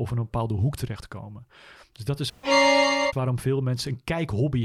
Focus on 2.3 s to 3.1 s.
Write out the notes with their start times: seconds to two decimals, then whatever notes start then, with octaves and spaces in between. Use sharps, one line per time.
2.46 C#4 D5 A#5 C7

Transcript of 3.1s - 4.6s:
waarom veel mensen een kijkhobby